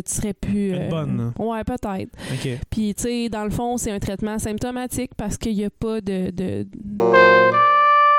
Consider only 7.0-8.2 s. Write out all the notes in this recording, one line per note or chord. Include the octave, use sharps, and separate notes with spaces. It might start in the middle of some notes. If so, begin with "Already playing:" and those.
Already playing: A#2 F#3
C5
D5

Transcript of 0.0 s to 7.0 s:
tu serais plus... Une bonne. hein. Ouais, peut-être. OK. Puis, tu sais, dans le fond, c'est un traitement symptomatique parce qu'il n'y a pas de, de,